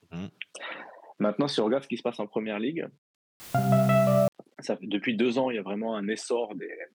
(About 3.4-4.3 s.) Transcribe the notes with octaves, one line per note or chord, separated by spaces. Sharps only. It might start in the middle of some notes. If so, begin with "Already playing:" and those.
C3 G3 F5
E5
E5
D5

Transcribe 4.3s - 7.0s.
depuis deux ans, il y a vraiment un essor des,